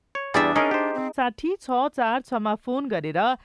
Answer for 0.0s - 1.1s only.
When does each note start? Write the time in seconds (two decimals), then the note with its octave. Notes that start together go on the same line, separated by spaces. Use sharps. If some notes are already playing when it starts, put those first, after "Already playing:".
0.15 C#5
0.34 E2 G3 D4 G#4 D5 E5
0.56 C#4 D#4 G#4 A#4
0.71 G4 C5
0.95 C4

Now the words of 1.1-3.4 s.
साठी छ चार छमा फोन गरेर